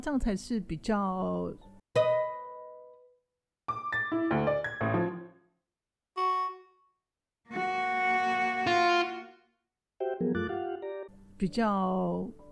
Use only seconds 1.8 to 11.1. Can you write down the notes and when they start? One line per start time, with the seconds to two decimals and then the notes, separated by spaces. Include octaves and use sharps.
1.96 B4 D#5
3.68 D6
3.92 A6
4.12 E4
4.31 D2
4.47 D5
4.64 G#6
4.81 A1
4.94 F3
6.17 F#4
7.49 A#3 F#4
8.67 F4
10.00 F#4 G4 C5 E5 G5
10.20 F3 F#3 B3 G#4 A#4
10.35 F#2 A3 F4 D6 F#6 A6
10.49 F4 G4 F5 F#5
10.82 G4 D5 A#5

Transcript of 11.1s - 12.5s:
比较